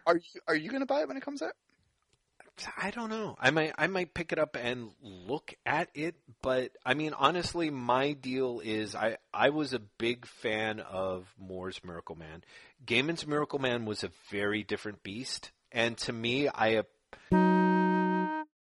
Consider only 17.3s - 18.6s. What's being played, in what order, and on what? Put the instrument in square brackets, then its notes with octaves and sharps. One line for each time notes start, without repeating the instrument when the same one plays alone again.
[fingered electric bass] F#3 [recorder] D#4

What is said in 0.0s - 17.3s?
Are you are you going to buy it when it comes out? I don't know. I might I might pick it up and look at it, but I mean honestly, my deal is I I was a big fan of Moore's Miracleman. Gaiman's Miracleman was a very different beast, and to me, I